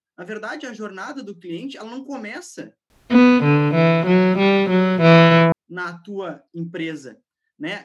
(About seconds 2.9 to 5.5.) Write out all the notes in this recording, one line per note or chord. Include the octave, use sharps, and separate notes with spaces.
B3
D3
E3
F#3
G3
F#3
E3